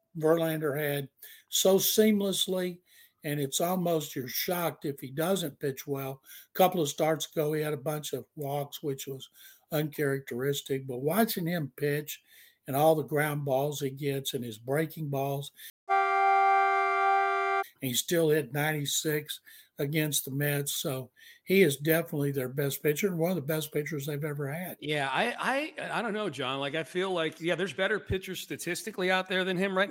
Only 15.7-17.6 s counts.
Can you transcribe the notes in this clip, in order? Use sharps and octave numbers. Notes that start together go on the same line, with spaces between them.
G4 F5 G5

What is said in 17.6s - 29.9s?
and he still hit 96 against the Mets. So he is definitely their best pitcher and one of the best pitchers they've ever had. Yeah, I I I don't know, John. Like I feel like yeah, there's better pitchers statistically out there than him, right?